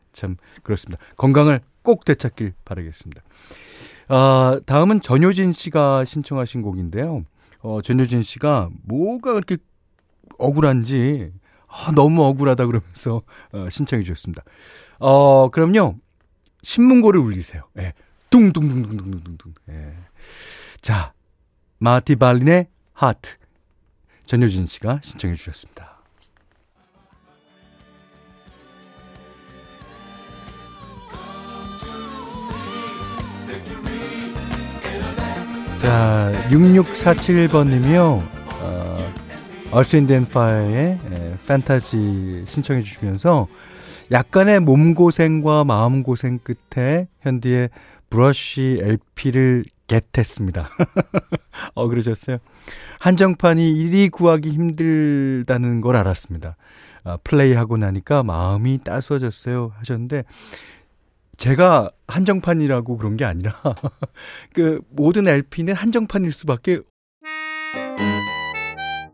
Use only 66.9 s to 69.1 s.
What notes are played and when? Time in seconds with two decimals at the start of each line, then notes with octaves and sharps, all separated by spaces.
67.24 D#4
67.73 C4 D5
67.97 G2 G#3 D#4 B5
68.27 D#2
68.54 A4
68.78 G5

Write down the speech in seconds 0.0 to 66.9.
참 그렇습니다. 건강을 꼭 되찾길 바라겠습니다. 아, 다음은 전효진 씨가 신청하신 곡인데요. 어, 전효진 씨가 뭐가 그렇게 억울한지 아, 너무 억울하다 그러면서 어, 신청해 주셨습니다. 어, 그럼요. 신문고를 울리세요. 예. 뚱뚱뚱뚱뚱뚱뚱. 예. 자, 마티 발린의 하트. 전효진 씨가 신청해 주셨습니다. 자, 6647번님이요. 어, 얼스인덴 파이어의 판타지 신청해 주시면서 약간의 몸고생과 마음고생 끝에 현디의 브러쉬 LP를 겟했습니다. 어, 그러셨어요. 한정판이 이리 구하기 힘들다는 걸 알았습니다. 아, 플레이하고 나니까 마음이 따스워졌어요. 하셨는데, 제가 한정판이라고 그런 게 아니라 그 모든 LP는 한정판일 수밖에